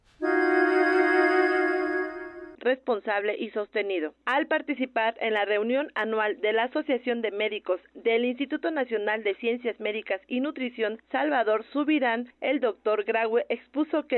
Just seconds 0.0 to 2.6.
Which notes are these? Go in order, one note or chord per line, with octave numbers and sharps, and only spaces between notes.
D#4 F4 F#4 G#6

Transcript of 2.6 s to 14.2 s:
responsable y sostenido. Al participar en la reunión anual de la Asociación de Médicos del Instituto Nacional de Ciencias Médicas y Nutrición, Salvador Subirán, el doctor Graue expuso que